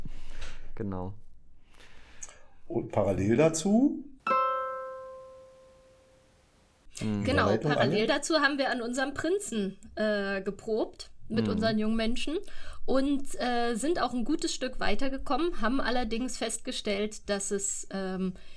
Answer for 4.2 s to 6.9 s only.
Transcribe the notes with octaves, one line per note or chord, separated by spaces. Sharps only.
C5 E6